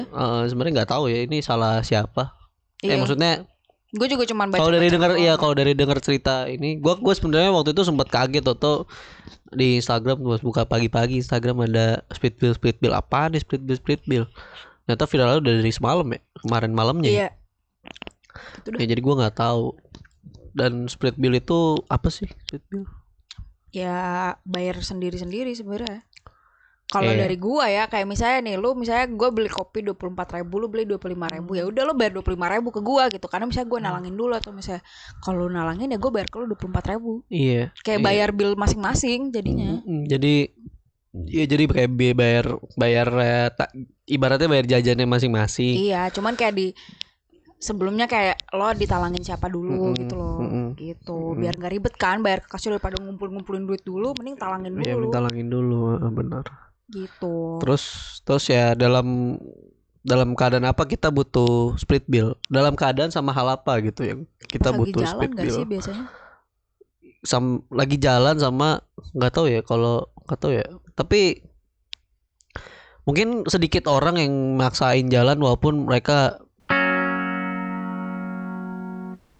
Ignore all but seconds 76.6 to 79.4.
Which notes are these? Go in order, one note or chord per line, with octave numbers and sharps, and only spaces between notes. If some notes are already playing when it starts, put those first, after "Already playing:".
F#3 A#3 C#4 F#4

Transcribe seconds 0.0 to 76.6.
eh, sebenarnya nggak tahu ya ini salah siapa eh Iya. maksudnya gue juga cuman baca. kalau dari dengar ya kalau dari dengar cerita ini gua gua sebenarnya waktu itu sempat kaget atau di Instagram gua buka pagi-pagi Instagram ada split bill split bill apa nih split bill split bill ternyata viralnya udah dari semalam ya kemarin malamnya ya. Iya. Itu dah. ya jadi gua nggak tahu dan split bill itu apa sih split bill Ya bayar sendiri-sendiri sebenarnya. Kalau Iya. dari gua ya kayak misalnya nih lu misalnya gua beli kopi dua puluh empat ribu lu beli dua puluh lima ribu ya udah lu bayar dua puluh lima ribu ke gua gitu. Karena misalnya gua nalangin dulu atau misalnya kalau nalangin ya gua bayar ke lu dua puluh empat ribu. Iya kayak Iya. bayar bill masing-masing jadinya. Mm, jadi ya jadi kayak bayar bayar eh, tak- ibaratnya bayar jajannya masing-masing. Iya cuman kayak di sebelumnya kayak lo ditalangin siapa dulu Mm-mm, gitu loh mm-mm, gitu. Mm-mm. biar nggak ribet kan bayar ke kasir daripada ngumpul-ngumpulin duit dulu mending talangin ya dulu. minta langin dulu benar gitu Terus terus ya dalam dalam keadaan apa kita butuh split bill? Dalam keadaan sama hal apa gitu yang kita lagi butuh jalan split gak bill? sih biasanya Sam, lagi jalan sama nggak tahu ya kalau nggak tahu ya. Tapi mungkin sedikit orang yang maksain jalan walaupun mereka